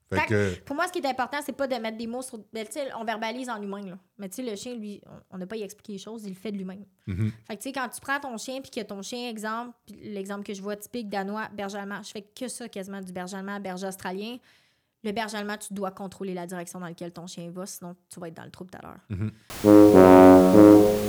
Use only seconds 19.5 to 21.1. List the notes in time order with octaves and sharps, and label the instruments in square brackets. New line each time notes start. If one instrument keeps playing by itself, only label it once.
[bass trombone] G#2
F#2
G#2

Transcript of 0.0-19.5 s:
Fait Fait que, Pour moi, ce qui est important, c'est pas de mettre des mots sur. ben, on verbalise en humain, là. Mais tu sais, le chien, lui, on- n'a pas y expliqué les choses, il le fait de lui-même. mhm. Fait que tu sais, quand tu prends ton chien, puis que ton chien, exemple, l'exemple que je vois typique danois, berger allemand, je fais que ça quasiment du berger allemand berger australien. Le berger allemand, tu dois contrôler la direction dans laquelle ton chien va, sinon tu vas être dans le trou tout à l'heure. Mhm.